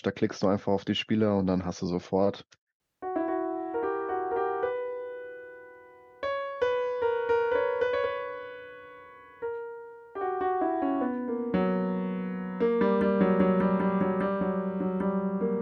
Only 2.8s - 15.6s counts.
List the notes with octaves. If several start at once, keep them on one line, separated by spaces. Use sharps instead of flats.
F#4
E4
F#4
A#4
G4
F#4
A#4
G4
B4
C#5
B4
A#4
A#4
B4
C#5
B4
C#5
B4
A#4
G4
F#4
F#4
E4
C#4
B3
A#3
F#3
A#3
G3
G3
F#3
F#3
G3
G3
F#3
G3
F#3
F#3
G3
A#3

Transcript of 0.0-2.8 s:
Da klickst du einfach auf die Spieler und dann hast du sofort